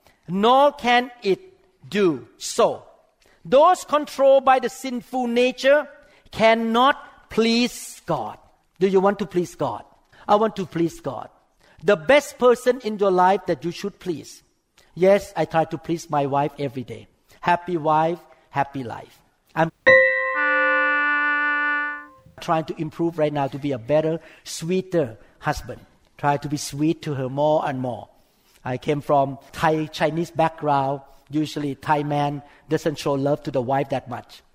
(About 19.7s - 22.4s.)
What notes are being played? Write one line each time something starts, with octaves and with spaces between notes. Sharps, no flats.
C5 A#6 B6
D4